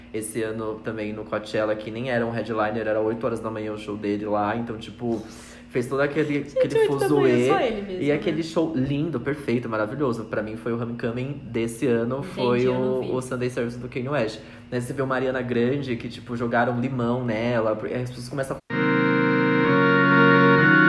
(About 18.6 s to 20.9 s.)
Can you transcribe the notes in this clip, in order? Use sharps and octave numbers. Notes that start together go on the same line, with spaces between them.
C3 D#3 F#3 A#3 C4 A#4
C#3 F#3 C#4 F4
A#3 A#4
A#3 A#4
D#3 F#3 C#4 F4 F#4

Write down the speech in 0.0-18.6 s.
esse ano também no Coachella, que nem era um headliner, era 8 horas da manhã o show dele lá. Então, tipo, fez todo aquele, aquele da manhã, fuzuê. mesmo, E né? aquele show lindo, perfeito, maravilhoso. Pra mim foi o Homecoming desse ano, Entendi, foi o, o Sunday Service do Kanye West. Né, você vê o Mariana Grande, que, tipo, jogaram limão nela, as pessoas começam a